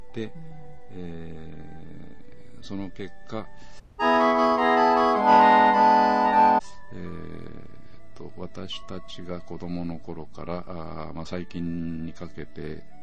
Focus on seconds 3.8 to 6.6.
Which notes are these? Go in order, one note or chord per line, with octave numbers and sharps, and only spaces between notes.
B3 E4 G#4 G#5 A#5
B5 C#6
B5 C#6
B3 E4 G#4 A#5 C6
A5 B5
B5 C#6
G#3 B3 D4 C6
B5
A#5 C6
C6
G#3 B3 D4 A5 B5
A#5
G#3 B3 D4 G5 A5